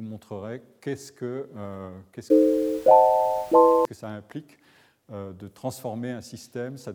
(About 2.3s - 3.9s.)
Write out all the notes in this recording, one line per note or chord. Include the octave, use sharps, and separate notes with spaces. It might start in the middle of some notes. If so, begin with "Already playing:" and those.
Already playing: D#4 A4 C5
C5 D#5 F#5 A5
E4 B4 D#5 A5 C6